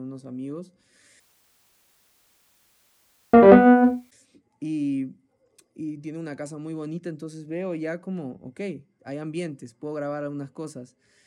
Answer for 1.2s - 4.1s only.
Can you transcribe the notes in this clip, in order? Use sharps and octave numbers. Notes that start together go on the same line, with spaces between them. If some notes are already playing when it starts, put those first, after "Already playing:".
A#3
G3
B3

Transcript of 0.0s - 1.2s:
unos amigos